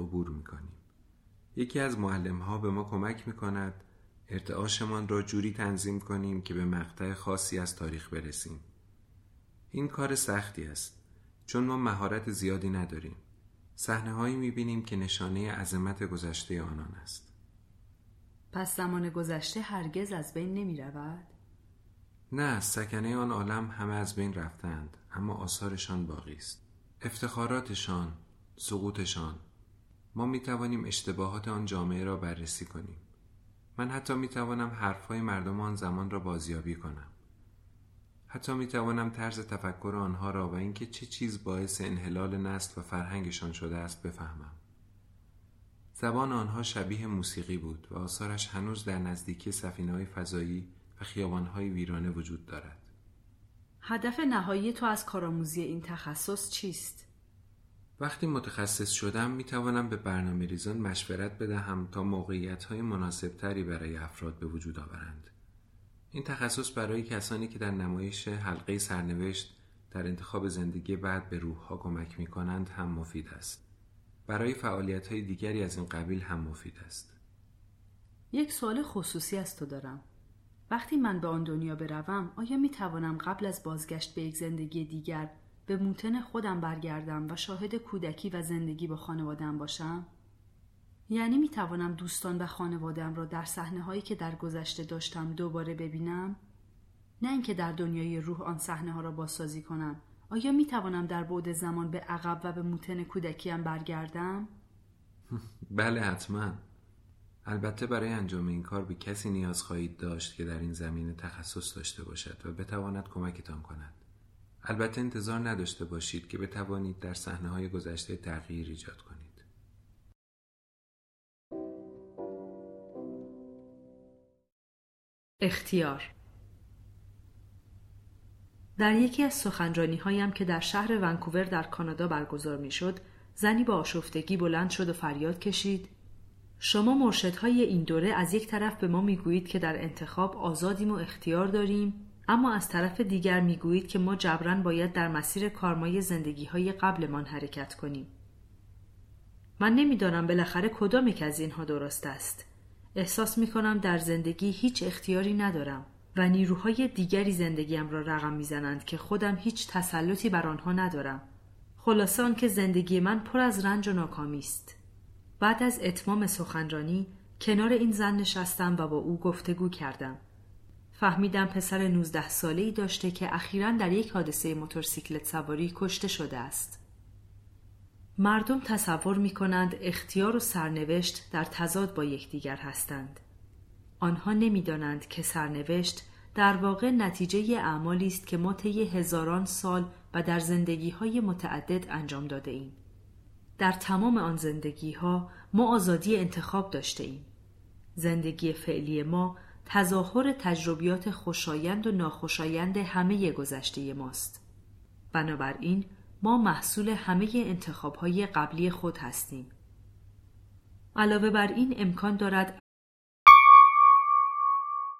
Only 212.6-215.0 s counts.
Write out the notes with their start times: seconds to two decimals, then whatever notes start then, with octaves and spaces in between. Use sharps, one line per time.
213.27 C#6 D6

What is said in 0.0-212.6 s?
عبور می کنیم. یکی از معلم ها به ما کمک می کند ارتعاشمان را جوری تنظیم کنیم که به مقطع خاصی از تاریخ برسیم. این کار سختی است چون ما مهارت زیادی نداریم. صحنه هایی می بینیم که نشانه عظمت گذشته آنان است. پس زمان گذشته هرگز از بین نمی رود؟ نه سکنه آن عالم همه از بین رفتند اما آثارشان باقی است افتخاراتشان سقوطشان ما می توانیم اشتباهات آن جامعه را بررسی کنیم من حتی می توانم حرفهای مردم آن زمان را بازیابی کنم حتی می توانم طرز تفکر آنها را و اینکه چه چیز باعث انحلال نسل و فرهنگشان شده است بفهمم زبان آنها شبیه موسیقی بود و آثارش هنوز در نزدیکی سفینه های فضایی و خیابانهای ویرانه وجود دارد هدف نهایی تو از کارآموزی این تخصص چیست؟ وقتی متخصص شدم می توانم به برنامه ریزان مشورت بدهم تا موقعیت های مناسب تری برای افراد به وجود آورند. این تخصص برای کسانی که در نمایش حلقه سرنوشت در انتخاب زندگی بعد به روح ها کمک می کنند هم مفید است. برای فعالیت های دیگری از این قبیل هم مفید است. یک سوال خصوصی از تو دارم. وقتی من به آن دنیا بروم آیا می توانم قبل از بازگشت به یک زندگی دیگر به موتن خودم برگردم و شاهد کودکی و زندگی با خانوادم باشم؟ یعنی می توانم دوستان و خانوادم را در صحنه هایی که در گذشته داشتم دوباره ببینم؟ نه اینکه در دنیای روح آن صحنه ها را بازسازی کنم آیا می توانم در بعد زمان به عقب و به موتن کودکیم برگردم؟ بله حتما البته برای انجام این کار به کسی نیاز خواهید داشت که در این زمینه تخصص داشته باشد و بتواند کمکتان کند البته انتظار نداشته باشید که بتوانید در صحنه های گذشته تغییر ایجاد کنید اختیار در یکی از سخنرانی هایم که در شهر ونکوور در کانادا برگزار می شد زنی با آشفتگی بلند شد و فریاد کشید شما مرشدهای این دوره از یک طرف به ما می‌گویید که در انتخاب آزادیم و اختیار داریم اما از طرف دیگر می‌گویید که ما جبران باید در مسیر کارمای زندگی های قبلمان حرکت کنیم. من نمی‌دانم بالاخره کدام یک از اینها درست است. احساس می کنم در زندگی هیچ اختیاری ندارم و نیروهای دیگری زندگیم را رقم می‌زنند که خودم هیچ تسلطی بر آنها ندارم. خلاصه که زندگی من پر از رنج و ناکامی است. بعد از اتمام سخنرانی کنار این زن نشستم و با او گفتگو کردم. فهمیدم پسر 19 ساله ای داشته که اخیرا در یک حادثه موتورسیکلت سواری کشته شده است. مردم تصور می کنند اختیار و سرنوشت در تضاد با یکدیگر هستند. آنها نمی‌دانند که سرنوشت در واقع نتیجه اعمالی است که ما طی هزاران سال و در زندگی های متعدد انجام داده ایم. در تمام آن زندگی ها ما آزادی انتخاب داشته ایم. زندگی فعلی ما تظاهر تجربیات خوشایند و ناخوشایند همه گذشته ماست. بنابراین ما محصول همه انتخاب های قبلی خود هستیم. علاوه بر این امکان دارد